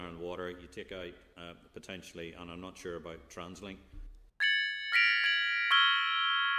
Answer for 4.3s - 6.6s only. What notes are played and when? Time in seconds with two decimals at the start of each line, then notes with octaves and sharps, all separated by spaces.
4.40 G#6 A6 C#7 F#7
4.92 F6 A#6 B6 D7 F7
5.24 G#6 D7 F#7
5.71 C#6 E6 F6 G#6 G7